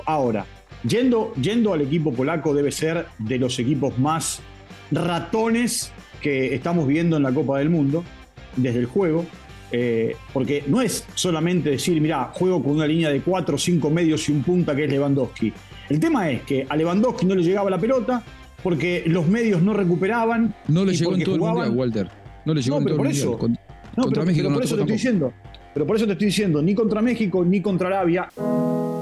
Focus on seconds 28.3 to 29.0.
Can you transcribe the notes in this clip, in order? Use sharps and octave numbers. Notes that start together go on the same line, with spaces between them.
E3 G#3 B3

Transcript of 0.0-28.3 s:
Ahora, yendo, yendo al equipo polaco debe ser de los equipos más ratones que estamos viendo en la Copa del Mundo desde el juego. eh, porque no es solamente decir, mira, juego con una línea de 4 o 5 medios y un punta que es Lewandowski. El tema es que a Lewandowski no le llegaba la pelota porque los medios no recuperaban. No le llegó en todo el jugaban- mundial, Walter. No le llegó No, en pero todo el por eso. mundial. Con- No, contra pero, México pero no por eso te estoy diciendo. Pero por eso te estoy diciendo, ni contra México ni contra Arabia.